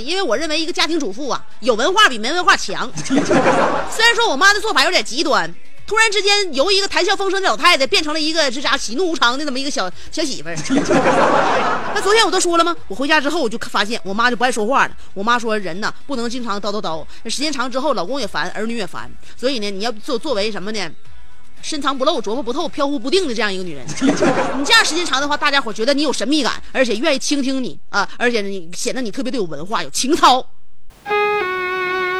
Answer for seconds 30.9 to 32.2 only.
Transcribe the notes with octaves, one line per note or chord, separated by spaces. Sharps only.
G#4
F#4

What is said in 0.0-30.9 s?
因为我认为一个家庭主妇啊，有文化比没文化强。虽然说我妈的做法有点极端，突然之间由一个谈笑风生的老太太变成了一个这啥喜怒无常的那么一个小小媳妇儿。那昨天我都说了吗？我回家之后我就发现我妈就不爱说话了。我妈说人呐不能经常叨叨叨，时间长之后老公也烦，儿女也烦。所以呢，你要作作为什么呢？深藏不露、琢磨不透、飘忽不定的这样一个女人，你这样时间长的话，大家伙觉得你有神秘感，而且愿意倾听你啊，而且你显得你特别的有文化、有情操。